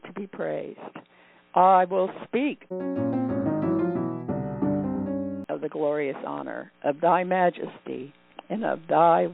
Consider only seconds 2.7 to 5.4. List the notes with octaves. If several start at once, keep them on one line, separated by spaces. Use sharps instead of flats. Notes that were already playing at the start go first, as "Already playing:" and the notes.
Already playing: F#3
C#4
A#2 C#4
C4
G#1 C#4
D#3 D#4
E3 F#3 E4
F3 F4
B2 E3 E4
C2 D3 D4
G2 D3 D4
C4
G2
C#4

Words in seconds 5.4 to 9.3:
of the glorious honor of thy majesty and of thy